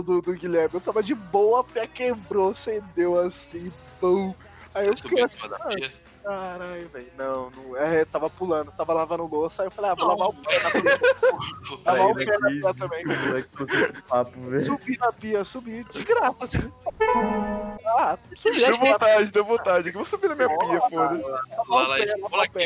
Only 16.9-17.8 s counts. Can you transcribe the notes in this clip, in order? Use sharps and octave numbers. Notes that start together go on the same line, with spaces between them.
A4
B4
A#3
G#3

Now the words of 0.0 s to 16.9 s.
do, do Guilherme. Eu tava de boa, a pia quebrou, acendeu assim, pum. Aí eu Você fiquei subiu em assim, pia. caralho, velho. Não, não. É, tava pulando, tava lavando louça, aí eu falei, ah, vou Não. lavar o pé na pia. Lavar o pé na pia também. Subi na pia, subi de graça, assim.